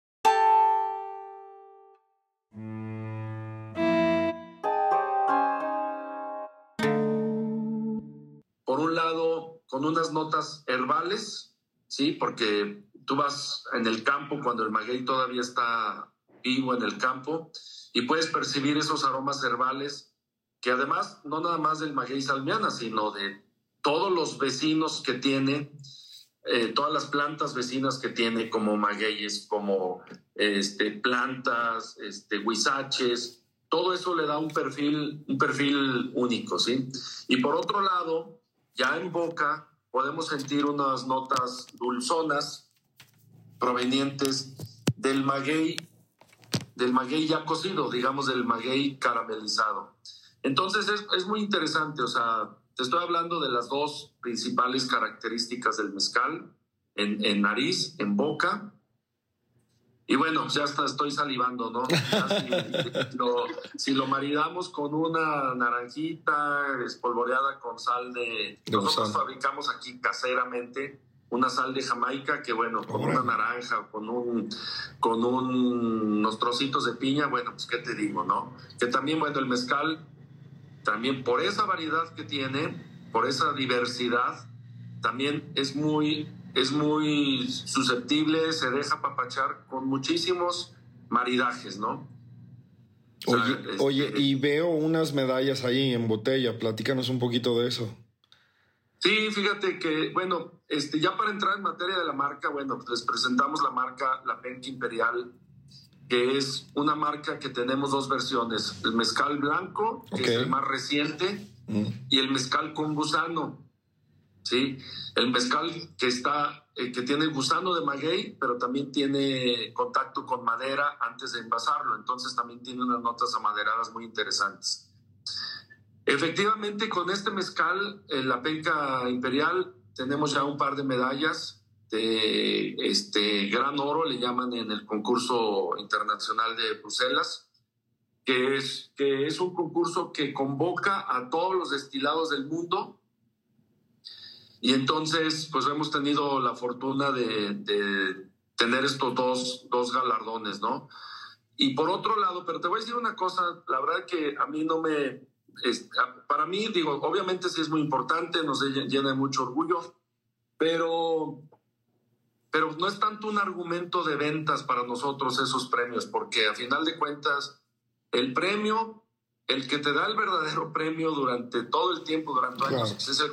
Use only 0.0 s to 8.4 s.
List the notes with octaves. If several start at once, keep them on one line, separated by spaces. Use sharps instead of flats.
G4 A4 A5
A2
F#2 F3 A#3 E4
G#4 D#5 G5 A5
G4 C5 C#5 D#5
C#4 C5 G#5
D#4
D3 A3 D#4